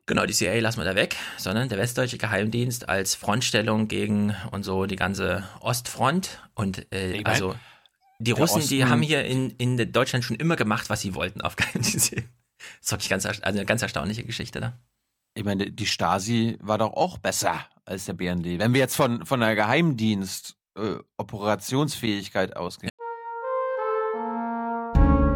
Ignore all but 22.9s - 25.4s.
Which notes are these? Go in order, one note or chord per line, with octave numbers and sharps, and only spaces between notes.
A#4
C5
A4
A#3
D2 C#4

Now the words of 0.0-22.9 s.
Genau, die CIA lassen wir da weg, sondern der westdeutsche Geheimdienst als Frontstellung gegen und so die ganze Ostfront. Und äh, Ich mein, also die Russen, die Osten- haben hier in, in Deutschland schon immer gemacht, was sie wollten auf Geheimdienst. Das ist wirklich ganz, also eine ganz erstaunliche Geschichte da. Ich meine, die Stasi war doch auch besser als der BND. Wenn wir jetzt von, von der Geheimdienst äh, Operationsfähigkeit ausgehen.